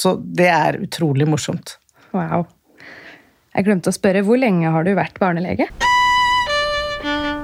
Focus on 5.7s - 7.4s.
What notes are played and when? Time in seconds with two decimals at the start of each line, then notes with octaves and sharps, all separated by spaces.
5.81 B5
6.49 D5
7.03 D4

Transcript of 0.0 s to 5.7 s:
Så det er utrolig morsomt. Wow. Jeg glemte å spørre, hvor lenge har du vært barnelege?